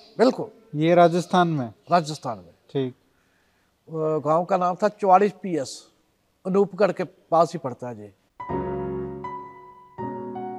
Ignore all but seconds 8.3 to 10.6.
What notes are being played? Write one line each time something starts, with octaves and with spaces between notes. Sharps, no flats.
B5
C#2 C#3 F#3 C#4 A#5
B5
B2 G#3 C#4 A#5
F#5